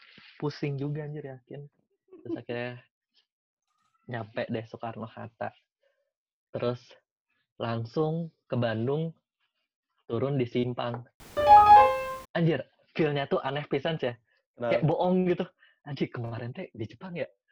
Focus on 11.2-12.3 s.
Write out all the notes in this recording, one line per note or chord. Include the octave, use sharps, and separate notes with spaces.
D5
G#5
D#6
G#5
C5